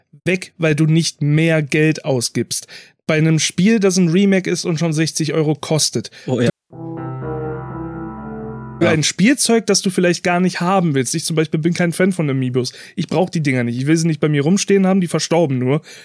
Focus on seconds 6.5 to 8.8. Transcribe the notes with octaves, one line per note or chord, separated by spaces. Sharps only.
C3 E3
C3
C2 D#3
F3
C2 E3
A3
D3 A3
C3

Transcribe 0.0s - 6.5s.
weg, weil du nicht mehr Geld ausgibst. Bei einem Spiel, das ein Remake ist und schon 60 Euro kostet. Oh, ja.